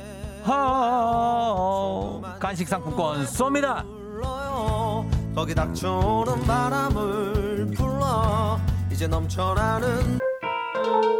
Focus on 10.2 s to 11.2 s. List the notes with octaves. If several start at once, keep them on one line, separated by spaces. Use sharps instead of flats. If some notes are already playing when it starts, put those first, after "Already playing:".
Already playing: C5
E4 A#4
A3 C5
A#4
A4
A#4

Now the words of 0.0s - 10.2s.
허, 간식 상품권 쏩니다. 거기 닥쳐오는 바람을 불러 이제 넘쳐나는